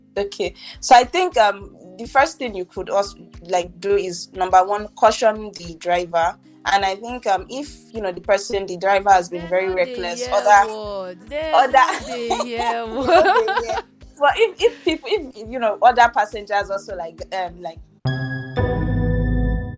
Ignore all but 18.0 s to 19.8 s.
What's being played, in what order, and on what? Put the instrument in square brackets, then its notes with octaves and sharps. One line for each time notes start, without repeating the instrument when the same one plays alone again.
[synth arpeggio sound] C3 G#6
G#1 E2 G#2 C3 B3 A6